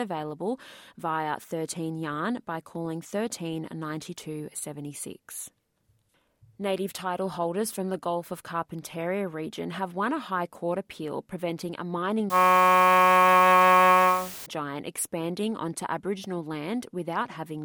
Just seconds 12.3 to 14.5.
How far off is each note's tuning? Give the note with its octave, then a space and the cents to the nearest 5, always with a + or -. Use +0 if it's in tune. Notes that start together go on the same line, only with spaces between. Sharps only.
F#3 -15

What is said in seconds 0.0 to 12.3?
available via 13 Yarn by calling 13 92 76. Native title holders from the Gulf of Carpentaria region have won a High Court appeal preventing a mining